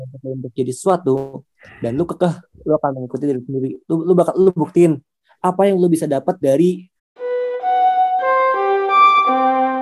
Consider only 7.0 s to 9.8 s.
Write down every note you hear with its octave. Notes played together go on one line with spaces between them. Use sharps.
B4
F#5
C5
G4
D6
C4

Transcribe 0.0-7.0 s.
untuk jadi sesuatu dan lu kekeh, lu akan mengikuti diri sendiri. Lu, lu bakal lu buktiin apa yang lu bisa dapat dari